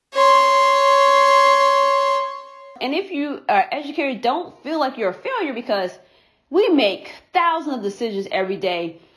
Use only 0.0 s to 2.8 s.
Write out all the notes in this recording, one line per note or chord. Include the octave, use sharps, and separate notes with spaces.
C#5 C6